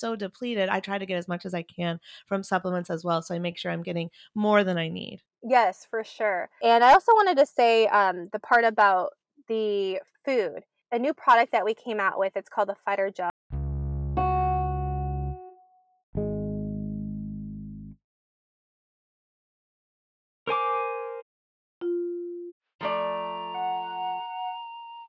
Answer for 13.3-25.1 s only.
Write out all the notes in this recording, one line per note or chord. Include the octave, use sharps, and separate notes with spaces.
C#2
F#4
G#1 G#3
A#4 C5 G#5 D6
F4
F3 A3 D5 A#5
F#5